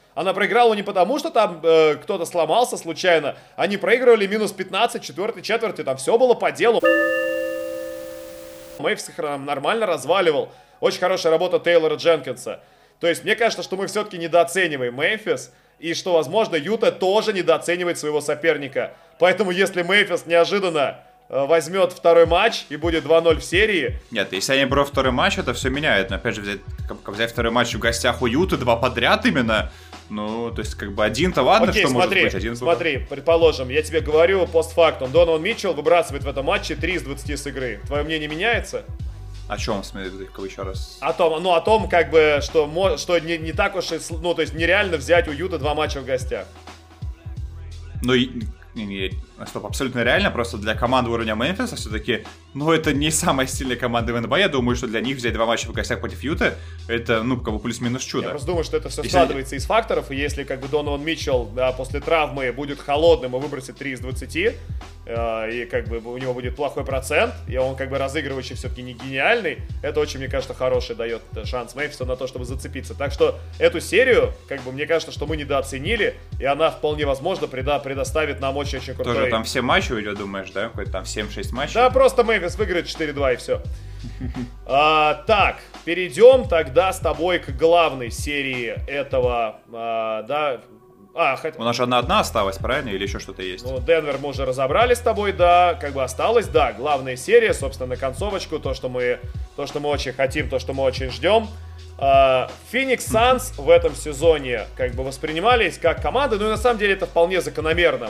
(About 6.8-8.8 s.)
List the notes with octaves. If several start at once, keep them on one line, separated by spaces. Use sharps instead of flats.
E4 C5 D5 D#6 A6 F7